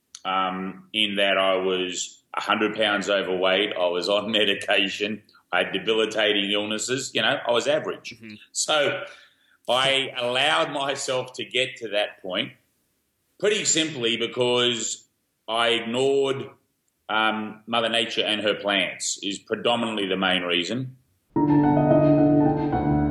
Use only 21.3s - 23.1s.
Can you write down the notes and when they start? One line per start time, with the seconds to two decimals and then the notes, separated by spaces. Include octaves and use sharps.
21.36 D3 A#5
21.50 A5
21.63 G1 F#5
21.77 D#5
21.90 D3 D#5
22.18 D3 F#5
22.40 A5
22.45 D3 G5
22.72 D2 F#5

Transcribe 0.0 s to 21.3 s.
um, in that I was 100 pounds overweight, I was on medication, I had debilitating illnesses, you know, I was average. Mm-hmm. So I allowed myself to get to that point pretty simply because I ignored um, Mother Nature and her plants is predominantly the main reason.